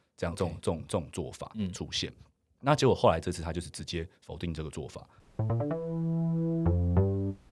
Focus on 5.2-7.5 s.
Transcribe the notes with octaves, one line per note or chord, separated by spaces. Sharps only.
A2
A#2
D3
E3
F2
G2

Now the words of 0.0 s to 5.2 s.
这样这种这种这种做法嗯出现。那结果后来这次他就是直接否定这个做法，